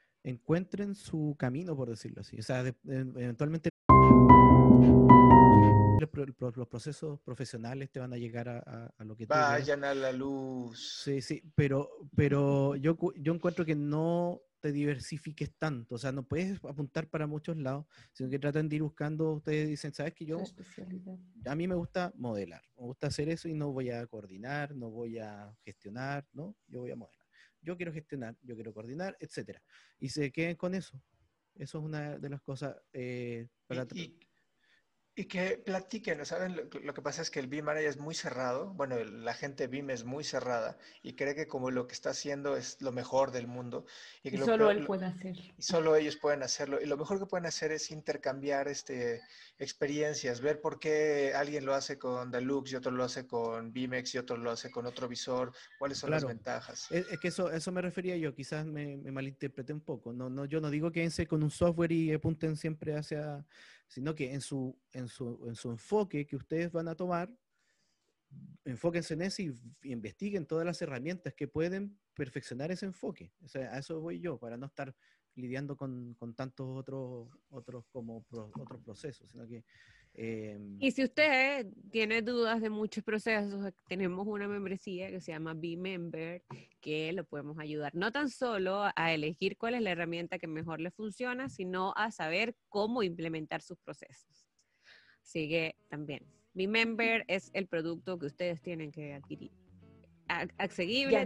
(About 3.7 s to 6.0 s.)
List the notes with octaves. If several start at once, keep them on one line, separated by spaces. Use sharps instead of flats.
C2 C6
B2
C2 B5
C2
B2
C2
B2 B5
C2 A#5
G#2
G#2